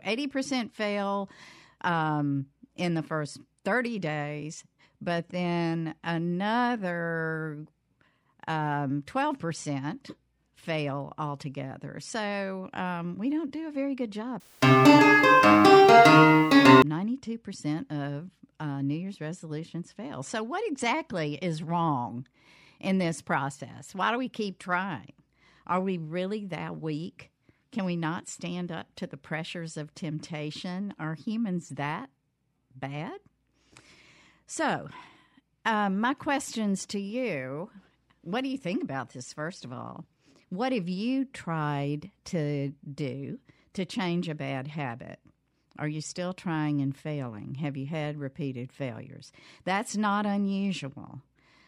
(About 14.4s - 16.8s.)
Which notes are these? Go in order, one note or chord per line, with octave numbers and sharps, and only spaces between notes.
C3
D4
G#4
C5
G#2
G4
A#3
D#3
C#4
C3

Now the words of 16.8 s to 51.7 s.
92% of uh, New Year's resolutions fail. So, what exactly is wrong in this process? Why do we keep trying? Are we really that weak? Can we not stand up to the pressures of temptation? Are humans that bad? So, um, my questions to you what do you think about this, first of all? What have you tried to do to change a bad habit? Are you still trying and failing? Have you had repeated failures? That's not unusual.